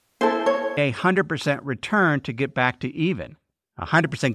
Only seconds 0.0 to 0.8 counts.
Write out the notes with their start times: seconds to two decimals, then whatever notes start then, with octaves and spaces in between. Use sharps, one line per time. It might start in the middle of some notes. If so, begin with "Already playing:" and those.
0.21 E4 A4 C5
0.46 C#5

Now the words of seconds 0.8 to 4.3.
a 100% return to get back to even. A 100%